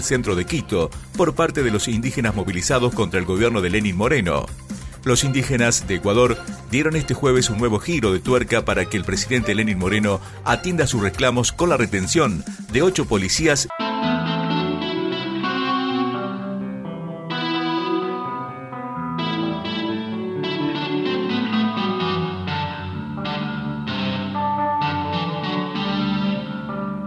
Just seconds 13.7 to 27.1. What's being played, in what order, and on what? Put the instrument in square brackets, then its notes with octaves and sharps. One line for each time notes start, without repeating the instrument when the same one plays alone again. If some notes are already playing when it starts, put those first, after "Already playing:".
Already playing: [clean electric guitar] E4
[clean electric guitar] A3 [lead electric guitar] C4
[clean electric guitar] E2 [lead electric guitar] B3
[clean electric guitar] A3 [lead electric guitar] C4
[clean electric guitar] F#3 [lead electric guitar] D4
[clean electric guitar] F#3
[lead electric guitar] E4
[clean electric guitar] C3
[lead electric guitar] E4
[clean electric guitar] C2
[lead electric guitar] C4 [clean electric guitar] F#4
[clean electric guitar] F#4
B2
G3
C2
C3
E3
E3
[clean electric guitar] B3 [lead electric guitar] E4
[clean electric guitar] B3
F#3
B3
C3
C3
B3
E2
[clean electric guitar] A2 [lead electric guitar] E4
[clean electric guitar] G3
[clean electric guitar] A2 [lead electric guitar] E4
[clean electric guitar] A2
F#3
D3
[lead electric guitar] E4
[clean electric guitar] D3
[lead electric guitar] D4
[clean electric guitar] F#3
[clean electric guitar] A2 [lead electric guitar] C4
[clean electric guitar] A2 [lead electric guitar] B3
[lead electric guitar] A3 [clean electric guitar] B3
[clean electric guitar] F#3 [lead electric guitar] G3
[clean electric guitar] F#2 [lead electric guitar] E3
[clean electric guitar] F#2
[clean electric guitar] F#2 [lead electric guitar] D3
[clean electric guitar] F#2
D2
G3
[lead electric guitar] D3
[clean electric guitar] D2
D2
[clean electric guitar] G2 [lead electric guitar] C3
[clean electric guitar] G2
D4
D4
[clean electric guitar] F#2 [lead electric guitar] D3
[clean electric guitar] D3
[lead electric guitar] E3
[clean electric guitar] D3
[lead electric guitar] F#3
[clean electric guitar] D3
[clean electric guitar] D2 [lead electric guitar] G3
[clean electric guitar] D2
C3
D2
G3